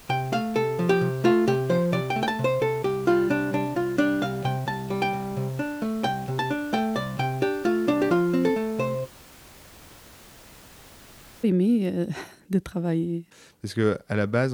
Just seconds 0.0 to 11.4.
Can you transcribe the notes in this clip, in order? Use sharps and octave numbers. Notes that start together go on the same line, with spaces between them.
C3 G5
A3 F5
C3 A4
F3
G4
C3
A3 F4
C3 G4
F3 C5
C3 D5
G5
A3
G5
A5
C3
C5
C3 A4
C2 G4
G3 F4
C2 D4
C3 D4
C2 F4
G3 D4
C2 F5
C3 G5
C2 A5
G3
G5
C2
C3
D4
A3
C2 G5
C3
A5
D4
A3 G5
C2 D5
C3 G5
D4 G4
A3 F4
C2 D4
G4
F3 F4
C4
A4
A3
C3 C5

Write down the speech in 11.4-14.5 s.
aimé euh, de travailler. Parce que à la base,